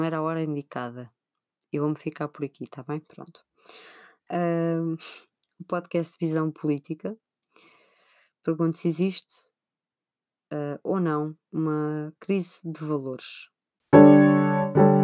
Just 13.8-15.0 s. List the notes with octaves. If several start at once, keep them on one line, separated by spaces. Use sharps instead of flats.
D3 G3 D4 A4 C#5
D3 G3 D4 A4 C#5